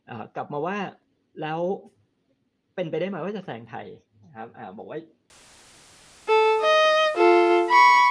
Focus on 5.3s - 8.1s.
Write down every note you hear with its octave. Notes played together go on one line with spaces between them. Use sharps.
A4
D#5
F4 A4
B5 C#6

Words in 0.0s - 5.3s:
กลับมาว่าแล้วเป็นไปได้ไหมว่าจะแซงไทยนะครับอบอกว่า